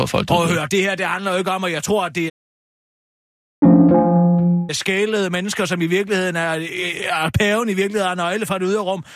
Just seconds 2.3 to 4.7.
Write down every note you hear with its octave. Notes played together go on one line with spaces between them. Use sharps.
F3 A3 C#4 D4
F3 G#5